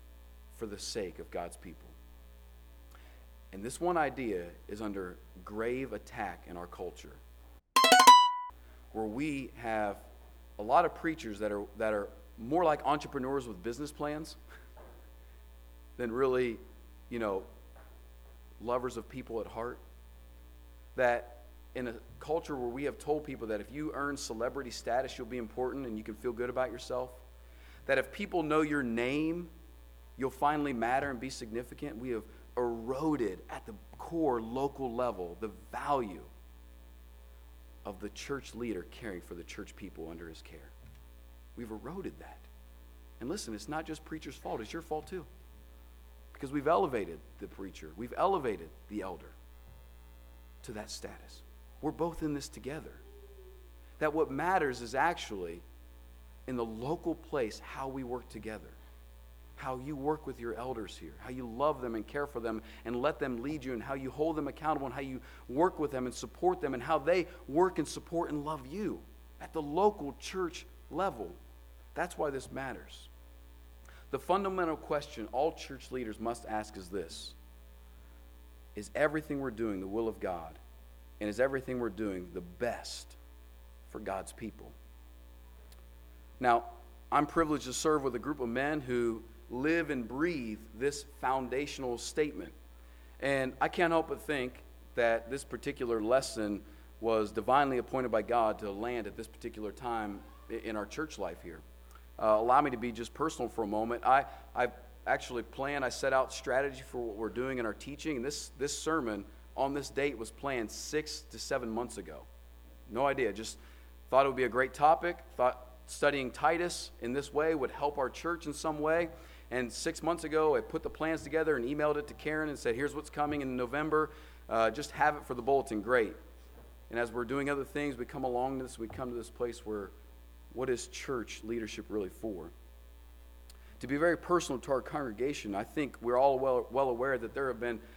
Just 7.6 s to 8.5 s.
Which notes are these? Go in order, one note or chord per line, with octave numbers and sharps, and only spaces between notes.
C6
E5
F#5
C6
B5